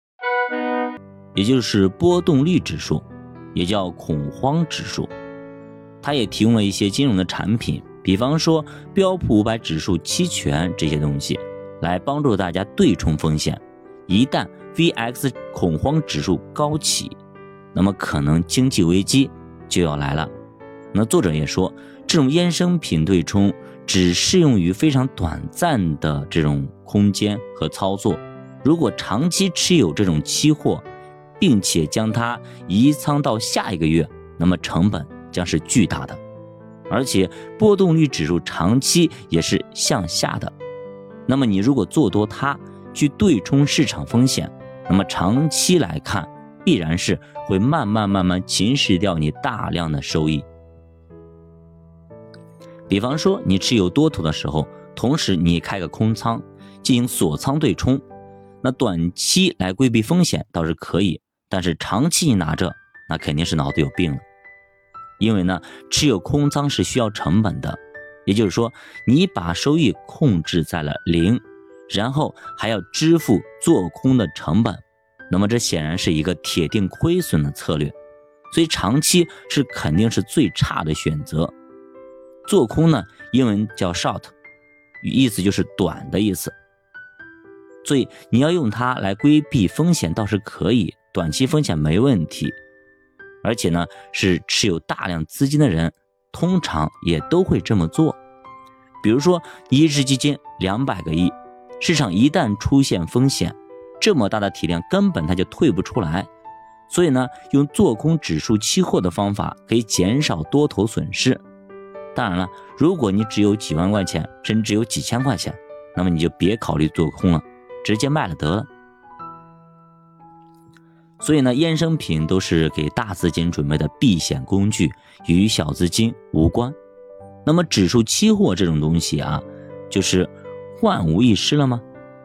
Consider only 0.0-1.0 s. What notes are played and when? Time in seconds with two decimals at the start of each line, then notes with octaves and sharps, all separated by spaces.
0.21 B4 F#5
0.51 B3 D#4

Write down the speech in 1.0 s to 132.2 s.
也就是波动率指数，也叫恐慌指数。它也提供了一些金融的产品，比方说标普五百指数期权这些东西，来帮助大家对冲风险。一旦 VX 恐慌指数高起，那么可能经济危机就要来了。那作者也说，这种衍生品对冲。只适用于非常短暂的这种空间和操作。如果长期持有这种期货，并且将它移仓到下一个月，那么成本将是巨大的，而且波动率指数长期也是向下的。那么你如果做多它去对冲市场风险，那么长期来看必然是会慢慢慢慢侵蚀掉你大量的收益。比方说，你持有多头的时候，同时你开个空仓进行锁仓对冲，那短期来规避风险倒是可以，但是长期你拿着，那肯定是脑子有病了。因为呢，持有空仓是需要成本的，也就是说，你把收益控制在了零，然后还要支付做空的成本，那么这显然是一个铁定亏损的策略，所以长期是肯定是最差的选择。做空呢，英文叫 short，意思就是短的意思。所以你要用它来规避风险倒是可以，短期风险没问题。而且呢是持有大量资金的人，通常也都会这么做。比如说，一只基金两百个亿，市场一旦出现风险，这么大的体量根本它就退不出来。所以呢，用做空指数期货的方法可以减少多头损失。当然了，如果你只有几万块钱，甚至只有几千块钱，那么你就别考虑做空了，直接卖了得了。所以呢，衍生品都是给大资金准备的避险工具，与小资金无关。那么指数期货这种东西啊，就是万无一失了吗？